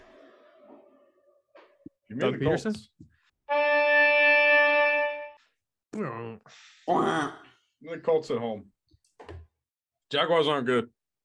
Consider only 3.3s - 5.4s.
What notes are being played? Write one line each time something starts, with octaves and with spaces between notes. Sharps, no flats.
D5 A5